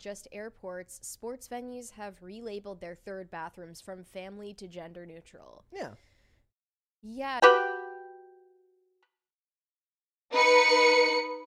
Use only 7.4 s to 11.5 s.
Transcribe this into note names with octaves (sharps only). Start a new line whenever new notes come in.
F#4 G4 B4 G5
D#4 B4 C#7